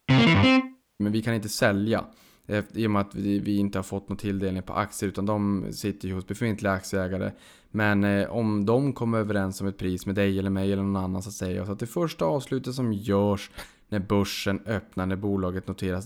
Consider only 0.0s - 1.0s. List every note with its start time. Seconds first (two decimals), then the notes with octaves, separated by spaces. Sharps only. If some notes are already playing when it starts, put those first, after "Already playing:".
0.10 C3
0.18 A#3
0.26 E3
0.35 G2
0.43 C4